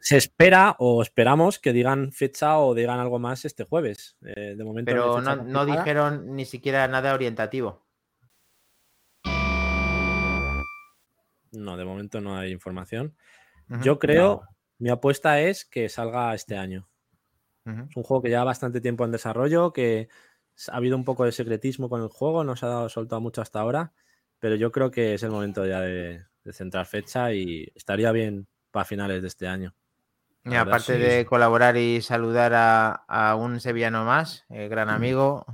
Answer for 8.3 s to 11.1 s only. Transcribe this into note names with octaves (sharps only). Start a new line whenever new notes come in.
C#2 F#3 E4 D6